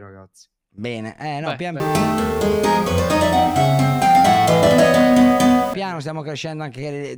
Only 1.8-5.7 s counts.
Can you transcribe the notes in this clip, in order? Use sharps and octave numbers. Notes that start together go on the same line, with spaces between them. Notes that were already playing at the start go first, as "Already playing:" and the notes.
Already playing: D#3 G4 A4
A3
D#2
G#3
F3 G#4 A#4
F2 B4 C#5
C5 D5
D#4 C#5 D#5
D5 E5
C4 E5 F#5
C#3 E5 F#5
C4
F3 F5 G5
F5
A2 E5 F#5
E3 D#5 F5
D5 E5
B3
C#5 D#5
B3
B3
B3